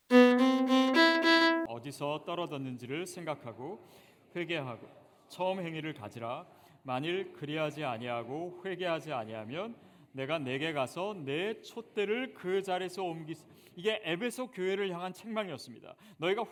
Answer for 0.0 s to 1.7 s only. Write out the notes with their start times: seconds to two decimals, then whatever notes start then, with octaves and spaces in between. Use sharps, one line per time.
0.11 B3
0.39 C4
0.68 C4
0.95 E4
1.24 E4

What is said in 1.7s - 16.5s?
어디서 떨어졌는지를 생각하고 회개하고 처음 행위를 가지라. 만일 그리하지 아니하고 회개하지 아니하면 내가 내게 가서 내 촛대를 그 자리에서 옮기 이게 에베소 교회를 향한 책망이었습니다. 너희가